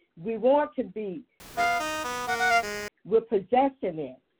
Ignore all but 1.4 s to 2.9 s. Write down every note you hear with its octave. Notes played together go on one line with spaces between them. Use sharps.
D#3 G#3 B3 F5
D#4
B3
A#3 F#5
F#5
F5
G#3